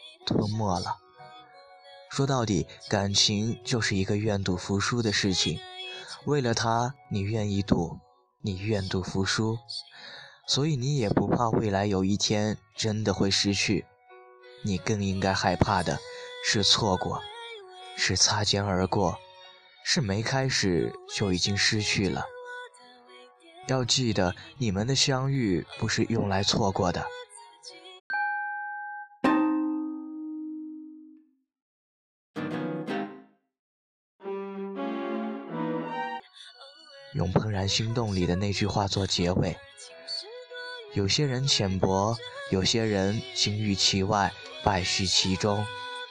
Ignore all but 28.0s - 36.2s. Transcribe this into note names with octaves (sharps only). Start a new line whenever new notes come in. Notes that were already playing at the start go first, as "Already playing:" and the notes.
G#5 G6
C4 D#4 A5
G#2 D3 D#3 F#3 B3 D4
D#3 F3 F#3 B3 C#4
G#3 C4 D#4 G4 A4 F5
G3
A3 C#4 F4 G4
E3 A#3 B3 D4 D#4
G5 A#5